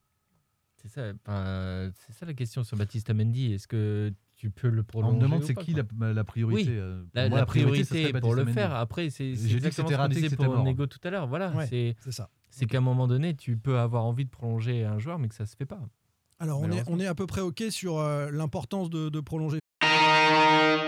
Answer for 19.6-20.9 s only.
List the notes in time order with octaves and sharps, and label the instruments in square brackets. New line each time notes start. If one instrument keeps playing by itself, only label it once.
[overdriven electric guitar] D#4 A#4